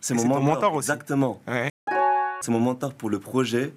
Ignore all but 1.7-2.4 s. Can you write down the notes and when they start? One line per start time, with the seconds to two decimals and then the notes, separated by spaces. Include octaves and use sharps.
1.87 G#5
1.91 F#4
1.95 C#5
1.98 A5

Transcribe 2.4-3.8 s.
C'est mon mentor pour le projet.